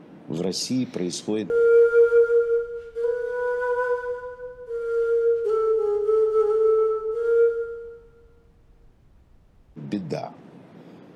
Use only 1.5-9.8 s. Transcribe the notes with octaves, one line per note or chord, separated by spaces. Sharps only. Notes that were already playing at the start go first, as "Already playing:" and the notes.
Already playing: A#4
A#4
B4
A#4
G#4
A4
G#4
A4
A4
G#4
A4
A#4